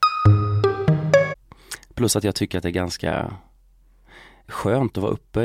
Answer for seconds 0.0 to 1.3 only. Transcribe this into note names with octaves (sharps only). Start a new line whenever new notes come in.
D#6
G#2
G4
D#3
C#5